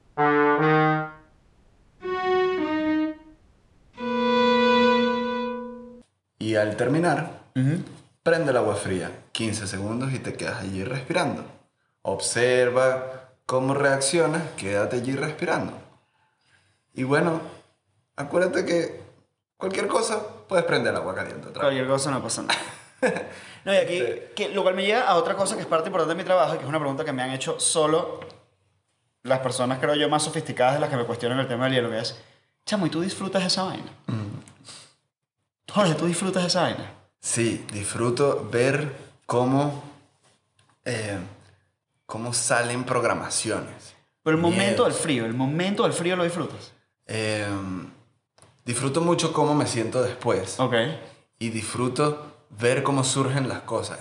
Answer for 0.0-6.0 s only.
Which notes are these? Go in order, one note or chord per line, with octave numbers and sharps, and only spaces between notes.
D3
D#3
F#4
D#4
A#3 B4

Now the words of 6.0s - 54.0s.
Y al terminar, prende el agua fría, 15 segundos y te quedas allí respirando. Observa cómo reaccionas, quédate allí respirando. Y bueno, acuérdate que cualquier cosa puedes prender el agua caliente otra. Cualquier cosa no pasa nada. No, y aquí, que, lo cual me lleva a otra cosa que es parte importante de mi trabajo, que es una pregunta que me han hecho solo las personas, creo yo, más sofisticadas de las que me cuestionan el tema del hielo, que es, chamo, ¿y tú disfrutas esa vaina? Jorge, ¿tú disfrutas esa vaina? Sí, disfruto ver cómo, eh, cómo salen programaciones. Pero el momento del frío, el momento del frío lo disfrutas. Eh, disfruto mucho cómo me siento después. Ok. Y disfruto ver cómo surgen las cosas.